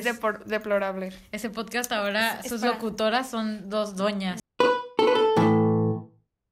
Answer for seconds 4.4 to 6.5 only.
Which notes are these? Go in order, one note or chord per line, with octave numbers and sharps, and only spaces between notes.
B4
A4
B4
A4
A2 E3 A3